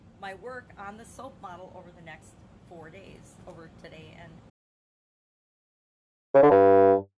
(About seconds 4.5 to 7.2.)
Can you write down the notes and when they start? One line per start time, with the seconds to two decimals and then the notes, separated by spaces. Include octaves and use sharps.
6.34 C#3
6.43 D3
6.51 G2